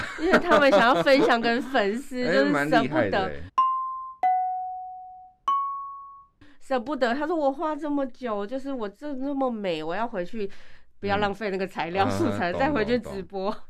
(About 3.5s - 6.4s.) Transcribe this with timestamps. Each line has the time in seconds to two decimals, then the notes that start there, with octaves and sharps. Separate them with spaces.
3.58 C6
4.23 F#5
5.48 C#6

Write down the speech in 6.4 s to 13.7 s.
舍不得。他说我画这么久，就是我这那么美，我要回去不要浪费那个材料素材，再回去直播。